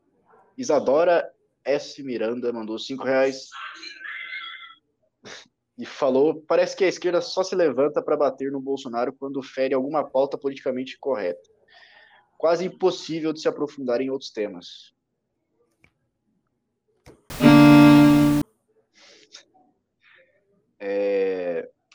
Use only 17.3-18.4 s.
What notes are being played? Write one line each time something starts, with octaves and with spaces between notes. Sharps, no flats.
D3 A#3